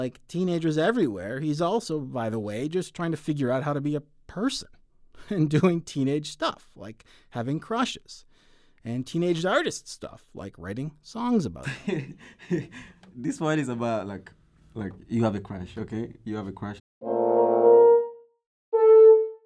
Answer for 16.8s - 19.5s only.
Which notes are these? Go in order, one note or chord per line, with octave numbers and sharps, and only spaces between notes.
A#2 A3 C4 C5
A#4
A#4
A4